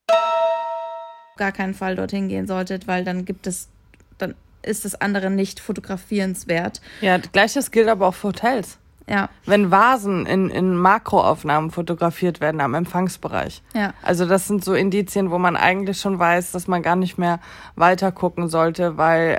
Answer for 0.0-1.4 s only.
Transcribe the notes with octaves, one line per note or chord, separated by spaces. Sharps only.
E5 A#5